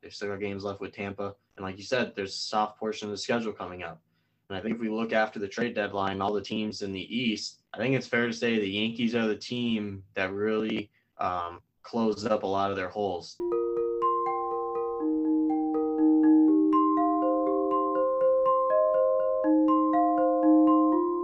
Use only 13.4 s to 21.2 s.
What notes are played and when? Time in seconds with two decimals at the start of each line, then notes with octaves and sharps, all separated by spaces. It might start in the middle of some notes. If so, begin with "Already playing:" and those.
Already playing: F4
13.52 A#4
13.77 A#4
14.02 C6
14.26 G5
14.51 A#4
14.75 A#4
15.00 D#4
15.25 D#4
15.50 G5
15.74 A#4
15.98 D#4
16.24 D#4
16.48 G4
16.73 C6
16.97 F5
17.22 C5
17.47 G4
17.71 C6
17.95 C5
18.21 C5
18.46 C6
18.70 D#5
18.94 C5
19.20 C5
19.44 D#4
19.68 C6
19.93 F5
20.18 C5
20.43 D#4
20.67 C6
20.92 F4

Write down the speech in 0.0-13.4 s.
They've still got games left with Tampa. And like you said, there's a soft portion of the schedule coming up. And I think if we look after the trade deadline, all the teams in the East, I think it's fair to say the Yankees are the team that really um, closed up a lot of their holes.